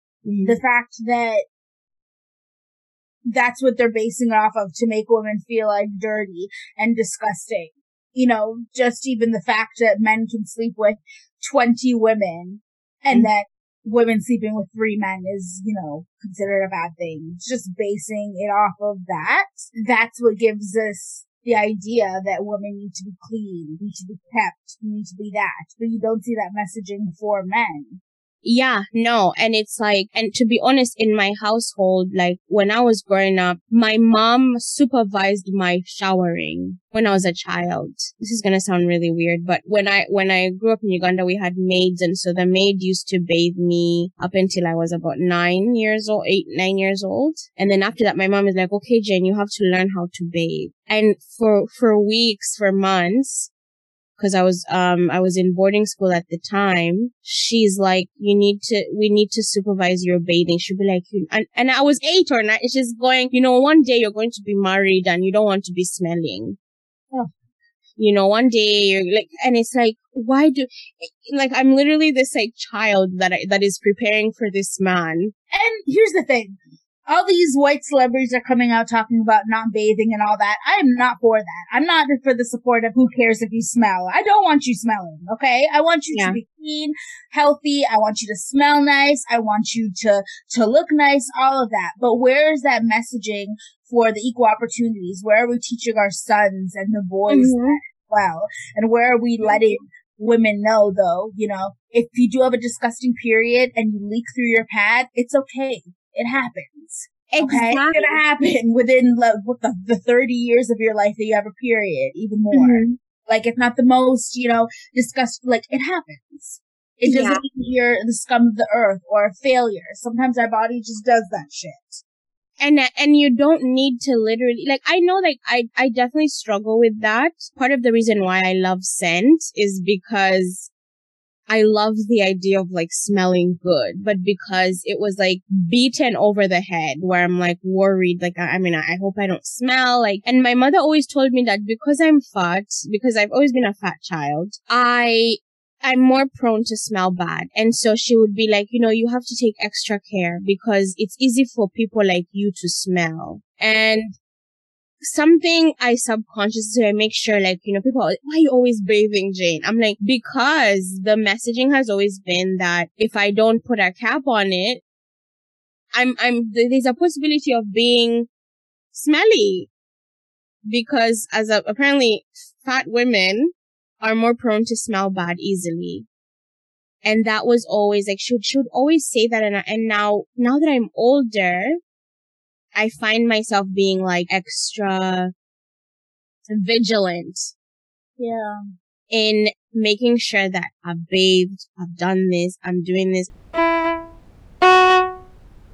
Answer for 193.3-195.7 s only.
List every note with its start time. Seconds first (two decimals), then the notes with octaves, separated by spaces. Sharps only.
193.54 E4
194.61 F#4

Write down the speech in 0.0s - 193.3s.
mm-hmm. the fact that that's what they're basing it off of to make women feel like dirty and disgusting. You know, just even the fact that men can sleep with 20 women and mm-hmm. that women sleeping with three men is, you know, considered a bad thing. Just basing it off of that, that's what gives us the idea that women need to be clean, need to be kept, need to be that. But you don't see that messaging for men. Yeah, no. And it's like, and to be honest, in my household, like when I was growing up, my mom supervised my showering when I was a child. This is going to sound really weird, but when I, when I grew up in Uganda, we had maids. And so the maid used to bathe me up until I was about nine years old, eight, nine years old. And then after that, my mom is like, okay, Jane, you have to learn how to bathe. And for, for weeks, for months, because I was um I was in boarding school at the time. She's like, you need to we need to supervise your bathing. She'd be like, and and I was eight or nine. She's going, you know, one day you're going to be married and you don't want to be smelling. Oh. You know, one day you're like, and it's like, why do, like, I'm literally this like child that I, that is preparing for this man. And here's the thing all these white celebrities are coming out talking about not bathing and all that. I am not for that. I'm not for the support of who cares if you smell. I don't want you smelling, okay? I want you Yeah. to be clean, healthy. I want you to smell nice. I want you to, to look nice, all of that. But where is that messaging for the equal opportunities? Where are we teaching our sons and the boys Mhm. that well? And where are we letting women know though, you know, if you do have a disgusting period and you leak through your pad, it's okay. It happens. Okay, it's Exactly. gonna happen within like, what the, the 30 years of your life that you have a period, even more. Mhm. Like, if not the most, you know, disgust, like, it happens. It doesn't Yeah. mean you're the scum of the earth or a failure. Sometimes our body just does that shit. and and you don't need to literally like I know like I I definitely struggle with that. Part of the reason why I love scent is because I love the idea of like smelling good, but because it was like beaten over the head where I'm like worried, like I, I mean, I, I hope I don't smell like, and my mother always told me that because I'm fat, because I've always been a fat child, I, I'm more prone to smell bad. And so she would be like, you know, you have to take extra care because it's easy for people like you to smell. And something I subconsciously I make sure like, you know, people are like, why are you always bathing, Jane? I'm like, because the messaging has always been that if I don't put a cap on it, I'm, I'm, there's a possibility of being smelly because as a, apparently fat women are more prone to smell bad easily. And that was always like, she would, she would always say that. And, and now, now that I'm older, I find myself being like extra vigilant Yeah. in making sure that I've bathed, I've done this, I'm doing this.